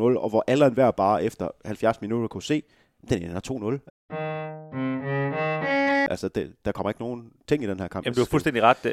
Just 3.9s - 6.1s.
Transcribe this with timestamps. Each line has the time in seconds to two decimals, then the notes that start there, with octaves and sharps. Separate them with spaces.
4.11 D#3
4.73 C3
5.04 C#3
5.35 D#3
5.65 C#4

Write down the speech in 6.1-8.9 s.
Altså, det, der kommer ikke nogen ting i den her kamp. Jamen, du har fuldstændig ret.